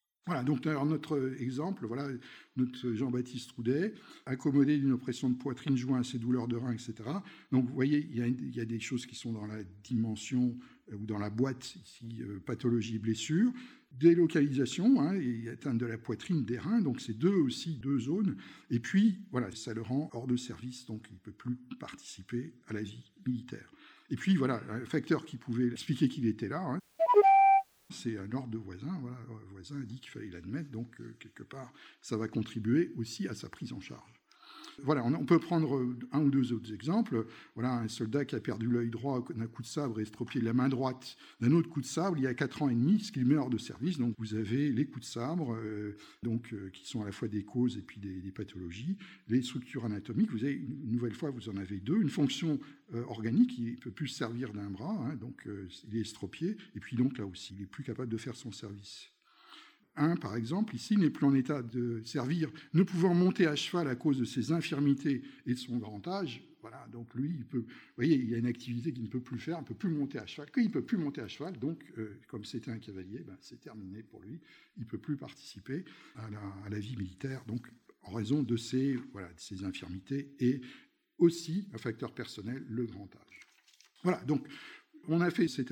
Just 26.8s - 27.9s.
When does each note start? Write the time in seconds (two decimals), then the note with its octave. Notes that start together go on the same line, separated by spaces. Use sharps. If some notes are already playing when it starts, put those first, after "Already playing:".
27.00 E5
27.07 B5
27.15 G#4
27.23 G5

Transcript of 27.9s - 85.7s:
c'est un ordre de voisin. Voilà, voisin a dit qu'il fallait l'admettre, donc euh, quelque part, ça va contribuer aussi à sa prise en charge. Voilà, on peut prendre un ou deux autres exemples. Voilà, un soldat qui a perdu l'œil droit d'un coup de sabre et estropié la main droite d'un autre coup de sabre il y a quatre ans et demi, ce qui met hors de service. Donc vous avez les coups de sabre, euh, donc, euh, qui sont à la fois des causes et puis des, pathologies, les structures anatomiques. Vous avez une nouvelle fois, vous en avez deux, une fonction euh, organique, il ne peut plus servir d'un bras, hein, donc il est estropié, et puis donc là aussi, il n'est plus capable de faire son service. Un, par exemple, ici, n'est plus en état de servir, ne pouvant monter à cheval à cause de ses infirmités et de son grand âge. Voilà, donc lui, il peut, vous voyez, il y a une activité qu'il ne peut plus faire, il ne peut plus monter à cheval. Quand il ne peut plus monter à cheval, donc, euh, comme c'était un cavalier, ben, c'est terminé pour lui. Il ne peut plus participer à la, vie militaire, donc en raison de ses, voilà, de ses infirmités et aussi un facteur personnel, le grand âge. Voilà, donc on a fait cette